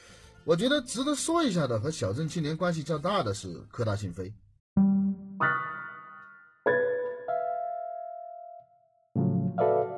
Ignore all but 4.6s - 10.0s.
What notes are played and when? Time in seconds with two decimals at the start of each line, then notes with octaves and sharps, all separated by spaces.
4.77 G3
5.40 C#6 D#6 F6 F#6 A6 B6
6.66 B4 G#6 A6
7.28 E5 F5
9.16 A2 C#3 F3 F#3
9.58 F#4 A4 B4 D5 E5 F5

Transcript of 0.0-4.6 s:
我觉得值得说一下的和小镇青年关系较大的是科大讯飞。